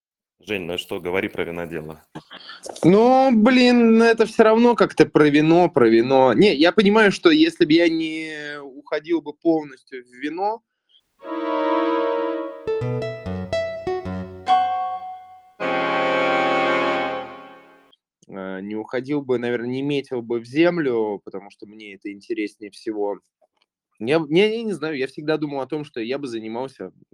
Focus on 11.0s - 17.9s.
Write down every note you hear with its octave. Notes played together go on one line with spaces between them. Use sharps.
D#4 E4 A#4 C#5
A4
B2
E5
F#2
E5
F#4
F#2
C5 F#5 C#6
F2 C3 F3 G#3 C4 C#4